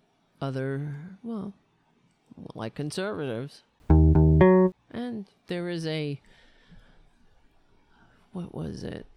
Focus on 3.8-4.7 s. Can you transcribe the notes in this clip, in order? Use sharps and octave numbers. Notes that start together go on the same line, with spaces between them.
D#2
D#2
F#3